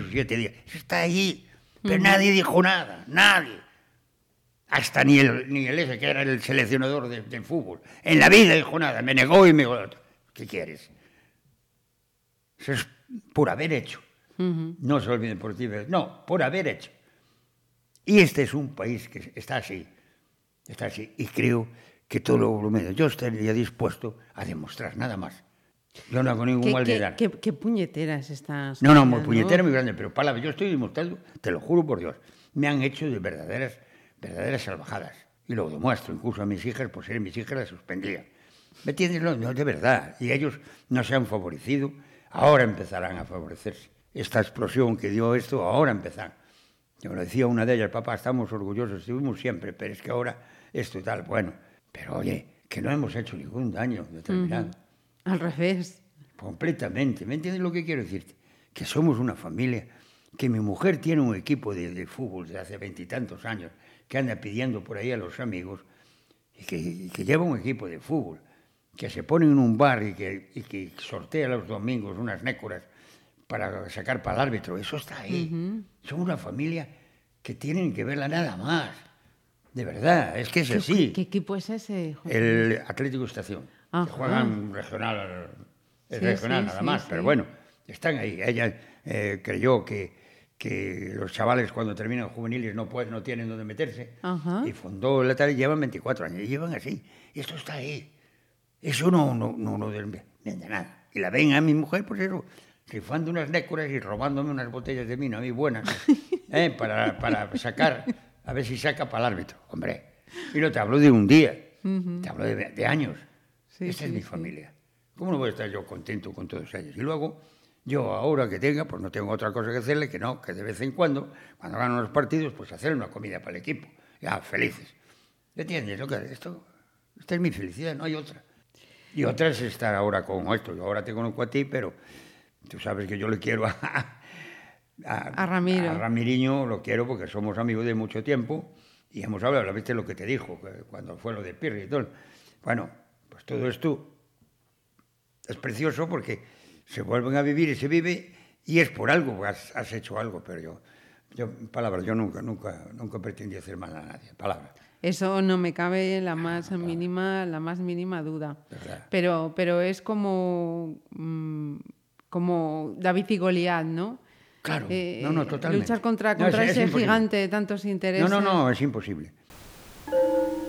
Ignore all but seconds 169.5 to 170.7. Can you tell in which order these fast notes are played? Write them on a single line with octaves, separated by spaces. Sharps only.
D#4 C5 E4